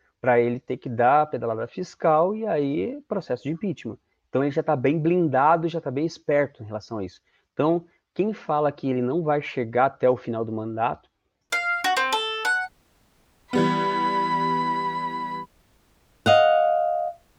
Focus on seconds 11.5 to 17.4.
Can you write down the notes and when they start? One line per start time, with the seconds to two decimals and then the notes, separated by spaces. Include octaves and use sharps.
11.52 F5
11.84 F#4
11.97 C4
12.13 A4
12.45 F#5
13.53 E3 G3 B3 B5
16.26 D#5 F5 F#5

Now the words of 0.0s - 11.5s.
para ele ter que dar a pedalada fiscal e aí processo de impeachment. Então ele já está bem blindado, já está bem esperto em relação a isso. Então, quem fala que ele não vai chegar até o final do mandato,